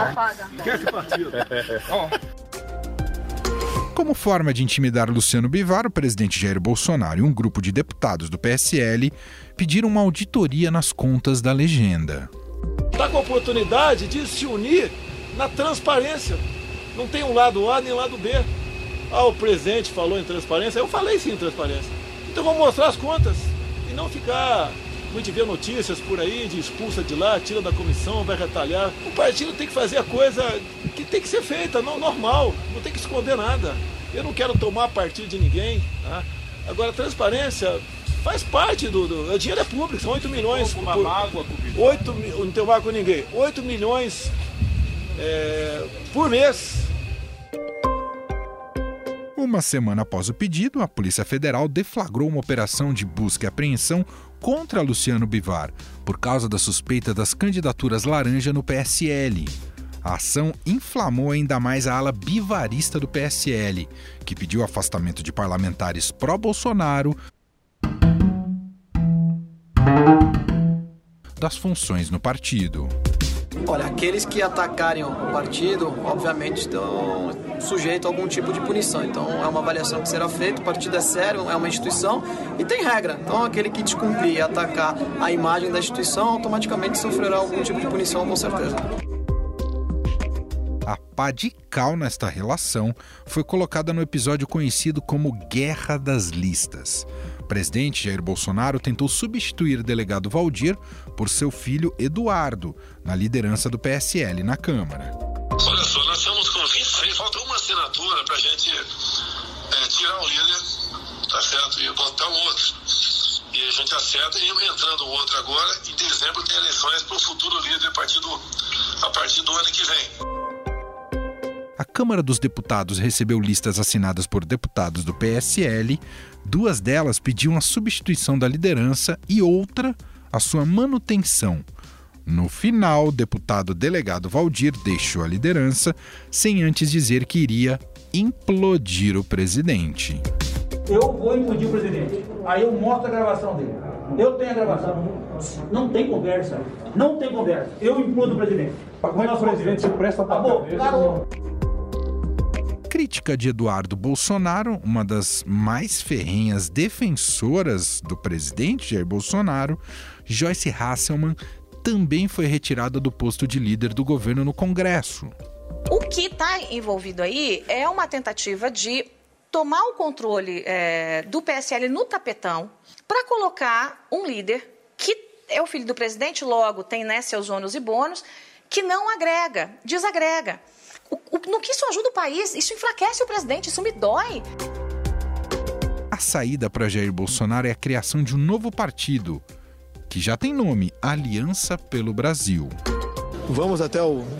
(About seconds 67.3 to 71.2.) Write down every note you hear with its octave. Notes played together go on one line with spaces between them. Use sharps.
D3
E3
F#3
E3
C3
C#3
D3
D#3
D#3
D3
E3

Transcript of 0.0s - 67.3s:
Apaga. Esquece o partido. Ó, Como forma de intimidar Luciano Bivar, o presidente Jair Bolsonaro e um grupo de deputados do PSL pediram uma auditoria nas contas da legenda. Tá com a oportunidade de se unir na transparência. Não tem um lado A nem um lado B. Ah, o presidente falou em transparência. Eu falei sim em transparência. Então vamos mostrar as contas e não ficar. A gente vê notícias por aí de expulsa de lá, tira da comissão, vai retalhar. O partido tem que fazer a coisa que tem que ser feita, não normal, não tem que esconder nada. Eu não quero tomar partido de ninguém. Tá? Agora, transparência faz parte do, do. O dinheiro é público, são 8 milhões. uma por- mágoa com o Bivar. 8 mi- não tem mágoa com ninguém. 8 milhões é, por mês. Uma semana após o pedido, a Polícia Federal deflagrou uma operação de busca e apreensão contra Luciano Bivar, por causa da suspeita das candidaturas laranja no PSL. A ação inflamou ainda mais a ala bivarista do PSL, que pediu afastamento de parlamentares pró-Bolsonaro